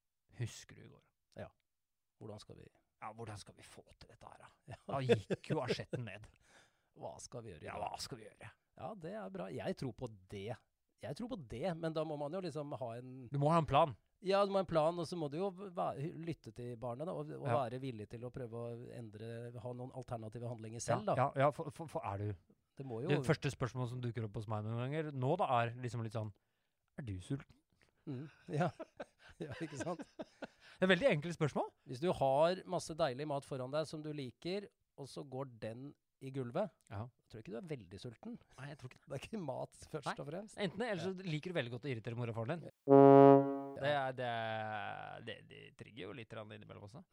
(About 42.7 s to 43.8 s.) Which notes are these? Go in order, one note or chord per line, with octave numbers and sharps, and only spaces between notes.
C#3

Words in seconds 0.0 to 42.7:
Husker du i går? Ja. Hvordan skal vi Ja, hvordan skal vi få til dette her, da? Da gikk jo asjetten ned. Hva skal vi gjøre i Ja, hva skal vi gjøre? Ja, det er bra. Jeg tror på det. Jeg tror på det, men da må man jo liksom ha en Du må ha en plan. Ja, du må ha en plan, og så må du jo lytte til barnet da, og, og Ja. være villig til å prøve å endre Ha noen alternative handlinger selv, da. Ja, ja for, for, for er du Det må jo Det første spørsmålet som dukker opp hos meg noen ganger nå, da, er liksom litt sånn Er du sulten? mm, ja. ja, ikke sant? Det er veldig enkle spørsmål. Hvis du har masse deilig mat foran deg som du liker, og så går den i gulvet, Ja. jeg tror ikke du er veldig sulten. Nei, jeg tror ikke det. Det er ikke mat først Nei. og fremst. Enten det, eller så liker du veldig godt å irritere mor og faren din.